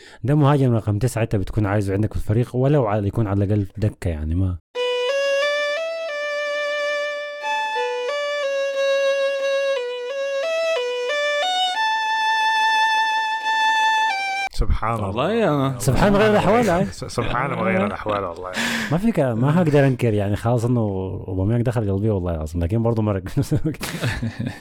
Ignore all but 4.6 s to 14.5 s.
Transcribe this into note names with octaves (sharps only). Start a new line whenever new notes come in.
B4
C#5
D5
E5
D5
A5
B4
D5
C#5
C#5
C#5
B4
C#5
E5
B4
D5
F#5
A5
A5
G5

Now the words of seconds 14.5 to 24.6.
سبحان الله. والله يا سبحان غير الأحوال هاي. س- سبحان مغير الأحوال والله. ما فيك ما هقدر أنكر يعني خلاص إنه أوباميانج دخل قلبي والله العظيم. لكن برضه مرق.